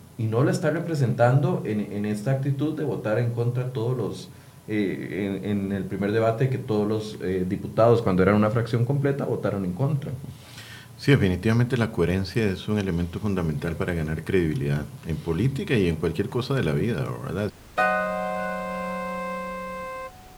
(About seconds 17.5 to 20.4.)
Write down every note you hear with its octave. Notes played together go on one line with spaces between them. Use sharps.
F#3 C5 D#5 F#5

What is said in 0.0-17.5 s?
y no la está representando en, esta actitud de votar en contra todos los, eh, en, el primer debate que todos los eh, diputados, cuando eran una fracción completa, votaron en contra. Sí, definitivamente la coherencia es un elemento fundamental para ganar credibilidad en política y en cualquier cosa de la vida, ¿verdad?